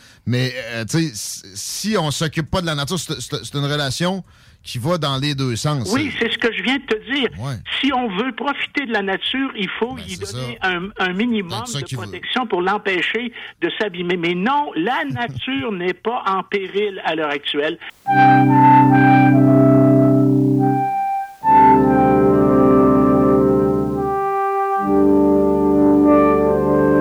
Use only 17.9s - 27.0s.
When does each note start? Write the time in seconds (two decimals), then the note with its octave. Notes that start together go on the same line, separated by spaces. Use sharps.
18.08 C3 G3 D4 G5
18.50 A5
18.92 G5
19.34 E5
20.60 G5
21.43 D2 C3 G3 C4 A5
21.85 G5
22.27 D5
23.95 G4
24.79 D2 D3 G3 D4
26.05 D5
26.46 C5